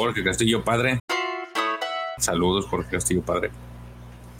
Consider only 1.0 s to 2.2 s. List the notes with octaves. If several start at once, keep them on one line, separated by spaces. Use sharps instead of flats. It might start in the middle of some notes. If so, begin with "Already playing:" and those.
F4 F#4 E5 C6
A3 E4 C#5 D#6
E5 F#5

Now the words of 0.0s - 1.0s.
Jorge Castillo, padre.